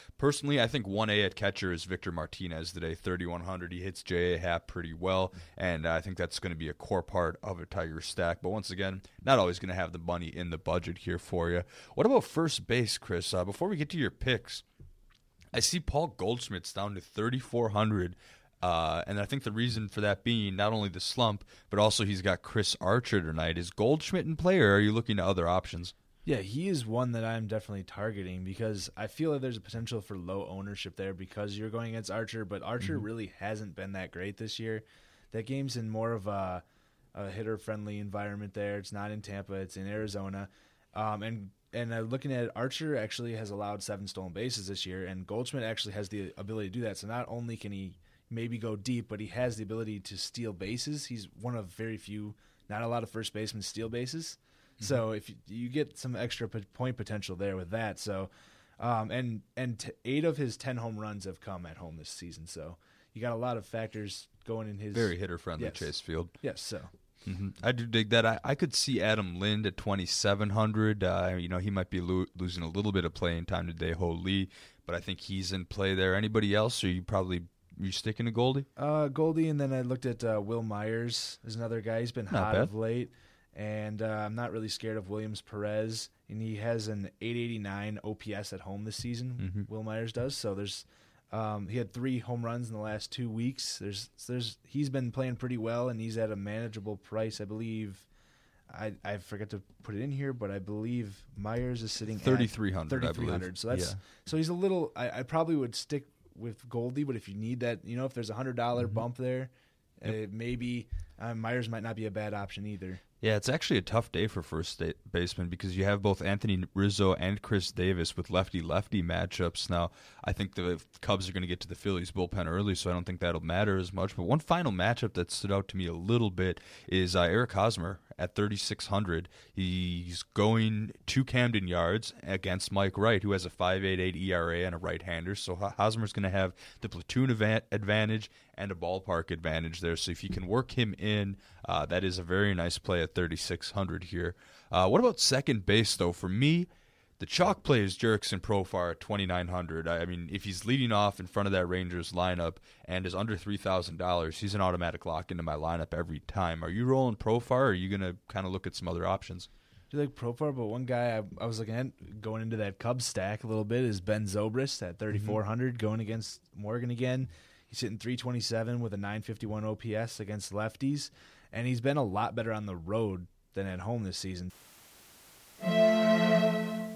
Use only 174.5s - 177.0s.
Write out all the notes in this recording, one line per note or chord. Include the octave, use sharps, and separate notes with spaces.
F3 A3 E5